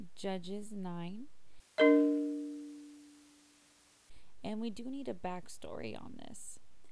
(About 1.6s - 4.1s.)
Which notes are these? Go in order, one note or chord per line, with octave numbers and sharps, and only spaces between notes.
D4 A#4 D#5